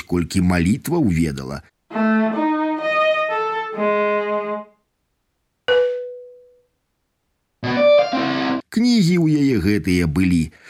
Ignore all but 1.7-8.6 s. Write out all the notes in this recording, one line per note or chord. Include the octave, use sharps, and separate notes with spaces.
A3
D#4
D#5
A4
G#3
B4
B2 B3
D5
F5
C4 E4